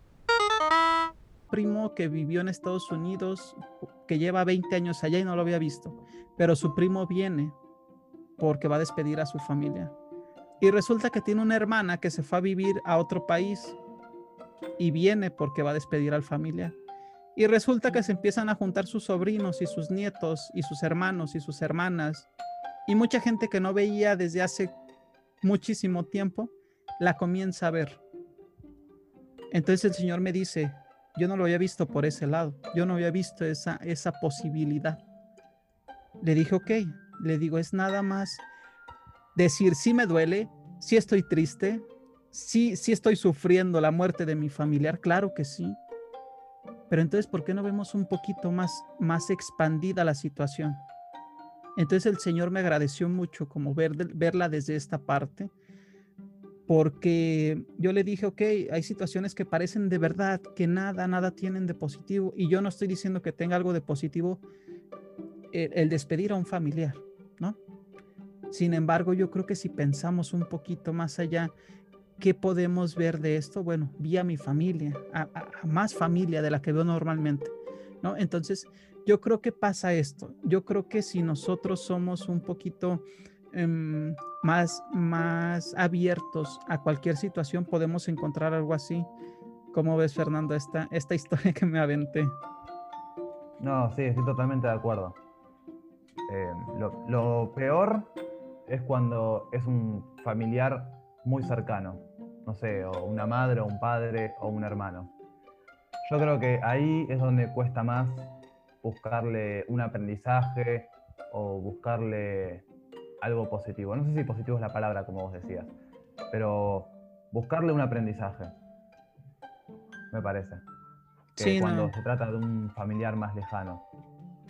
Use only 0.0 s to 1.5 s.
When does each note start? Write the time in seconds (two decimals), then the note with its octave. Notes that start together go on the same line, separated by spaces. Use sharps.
0.29 A#4
0.39 G#4
0.50 A4
0.60 D#4
0.71 E4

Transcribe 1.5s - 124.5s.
primo que vivió en Estados Unidos, que lleva 20 años allá y no lo había visto, pero su primo viene porque va a despedir a su familia. Y resulta que tiene una hermana que se fue a vivir a otro país y viene porque va a despedir a la familia. Y resulta que se empiezan a juntar sus sobrinos y sus nietos y sus hermanos y sus hermanas y mucha gente que no veía desde hace muchísimo tiempo la comienza a ver entonces el Señor me dice, yo no lo había visto por ese lado, yo no había visto esa, esa posibilidad. Le dije, ok, le digo, es nada más decir, sí me duele, sí estoy triste, sí, sí estoy sufriendo la muerte de mi familiar, claro que sí. Pero entonces, ¿por qué no vemos un poquito más, más expandida la situación? Entonces el Señor me agradeció mucho como ver, verla desde esta parte porque yo le dije, ok, hay situaciones que parecen de verdad, que nada, nada tienen de positivo, y yo no estoy diciendo que tenga algo de positivo el, despedir a un familiar, ¿no? Sin embargo, yo creo que si pensamos un poquito más allá, ¿qué podemos ver de esto? Bueno, vi a mi familia, a, más familia de la que veo normalmente, ¿no? Entonces, yo creo que pasa esto. Yo creo que si nosotros somos un poquito Em, más, más abiertos a cualquier situación, podemos encontrar algo así. ¿Cómo ves, Fernando, esta, esta historia que me aventé? No, sí, estoy totalmente de acuerdo. Em, lo, peor es cuando es un familiar muy cercano, no sé, o una madre, o un padre, o un hermano. Yo creo que ahí es donde cuesta más buscarle un aprendizaje o buscarle algo positivo. No sé si positivo es la palabra, como vos decías, pero buscarle un aprendizaje, me parece. Que cuando se trata de un familiar más lejano.